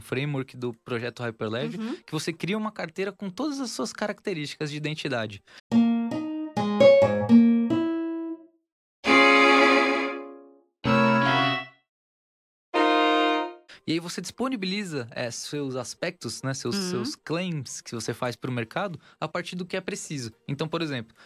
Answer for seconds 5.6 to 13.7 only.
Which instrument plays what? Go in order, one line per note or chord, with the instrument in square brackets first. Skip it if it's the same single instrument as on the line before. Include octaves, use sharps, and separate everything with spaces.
[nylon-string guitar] A#3
D#4
G#3
C#5
G#2
A#3
E4
[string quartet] B3 C#4 F4 G#4 D5 G#5
[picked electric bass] C3 [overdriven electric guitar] A3 [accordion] E4 A#4 C#5 [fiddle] E6
[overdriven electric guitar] C#4 F5 [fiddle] F#4 E5
[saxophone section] D#4 F4 A#4 C5 D#5